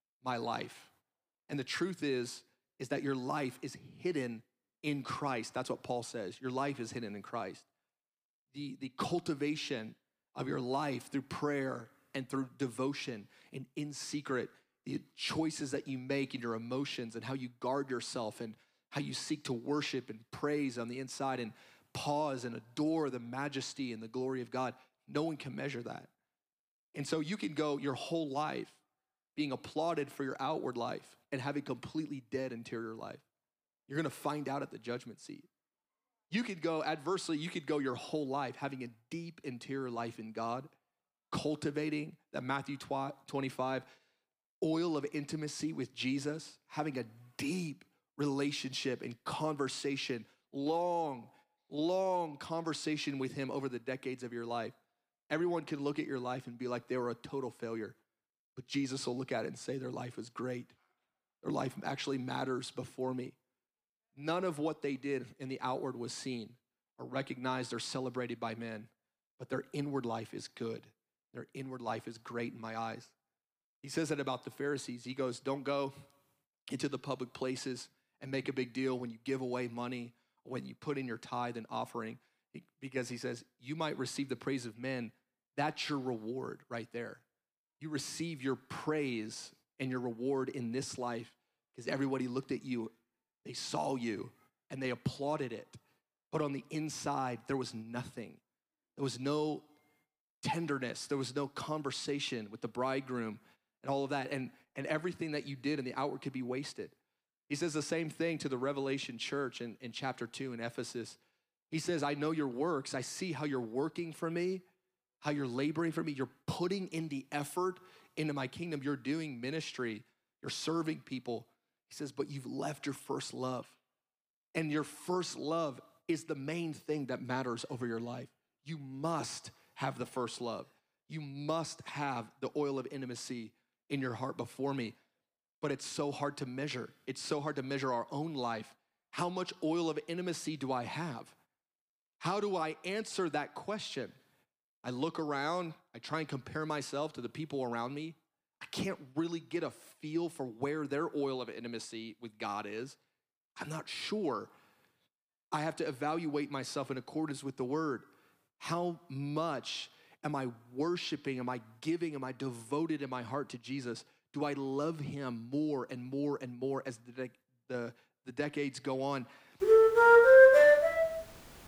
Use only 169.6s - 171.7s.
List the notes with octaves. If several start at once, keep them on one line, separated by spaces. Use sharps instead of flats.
G4
A4
A#4
C5
D5
E5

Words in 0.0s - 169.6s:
my life. And the truth is, is that your life is hidden in Christ. That's what Paul says. Your life is hidden in Christ. The, the cultivation of your life through prayer and through devotion and in secret, the choices that you make and your emotions and how you guard yourself and how you seek to worship and praise on the inside and pause and adore the majesty and the glory of God. No one can measure that. And so you can go your whole life being applauded for your outward life and have a completely dead interior life. You're gonna find out at the judgment seat. You could go, adversely, you could go your whole life having a deep interior life in God, cultivating that Matthew 25 oil of intimacy with Jesus, having a deep relationship and conversation, long, long conversation with Him over the decades of your life. Everyone can look at your life and be like they were a total failure. But Jesus will look at it and say their life was great. Their life actually matters before me. None of what they did in the outward was seen or recognized or celebrated by men, but their inward life is good. Their inward life is great in my eyes. He says that about the Pharisees. He goes, Don't go into the public places and make a big deal when you give away money, when you put in your tithe and offering, because he says, You might receive the praise of men. That's your reward right there you receive your praise and your reward in this life because everybody looked at you, they saw you, and they applauded it. But on the inside, there was nothing. There was no tenderness, there was no conversation with the bridegroom and all of that. And, and everything that you did in the outward could be wasted. He says the same thing to the Revelation church in, in chapter 2 in Ephesus. He says, I know your works. I see how you're working for me, how you're laboring for me. You're putting in the effort into my kingdom. You're doing ministry, you're serving people. He says, but you've left your first love. And your first love is the main thing that matters over your life. You must have the first love. You must have the oil of intimacy in your heart before me. But it's so hard to measure. It's so hard to measure our own life. How much oil of intimacy do I have? How do I answer that question? I look around, I try and compare myself to the people around me. I can't really get a feel for where their oil of intimacy with God is. I'm not sure. I have to evaluate myself in accordance with the word. How much am I worshiping? Am I giving? Am I devoted in my heart to Jesus? Do I love him more and more and more as the, the, the decades go on?